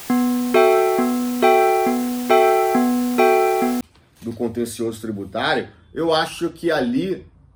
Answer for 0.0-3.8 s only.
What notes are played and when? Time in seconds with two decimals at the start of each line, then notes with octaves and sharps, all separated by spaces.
0.10 B3
0.54 F#4 A4 E5 G5
0.98 B3
1.42 F#4 A4 E5 G5
1.86 B3
2.30 F#4 A4 E5 G5
2.75 B3
3.18 F#4 A4 E5 G5
3.62 B3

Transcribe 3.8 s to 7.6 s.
do contencioso tributário, eu acho que ali